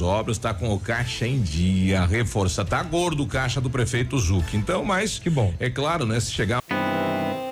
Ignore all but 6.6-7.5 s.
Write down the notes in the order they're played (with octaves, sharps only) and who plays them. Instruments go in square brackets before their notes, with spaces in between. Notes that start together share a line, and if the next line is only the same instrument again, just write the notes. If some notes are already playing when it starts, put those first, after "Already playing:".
[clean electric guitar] G2 B3 [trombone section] C3 D#3 E3 [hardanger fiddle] C4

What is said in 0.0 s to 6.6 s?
obras, está com o caixa em dia, reforça, tá gordo o caixa do prefeito Zuc. Então, mas que bom. É claro, né? Se chegar